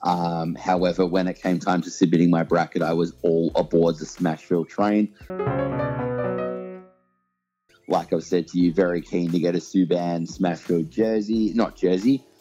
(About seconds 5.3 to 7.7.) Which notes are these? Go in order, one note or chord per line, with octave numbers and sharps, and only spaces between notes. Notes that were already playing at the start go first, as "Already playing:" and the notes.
Already playing: F#3
G#4
C#2 C5
C#5
B2
D5
B3
D5
F#3
D#5